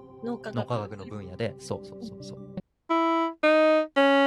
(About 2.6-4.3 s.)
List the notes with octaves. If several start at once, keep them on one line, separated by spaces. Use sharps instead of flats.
E4
D#4
C#4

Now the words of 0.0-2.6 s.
脳科学。脳科学の分野で、そうそうそうそう。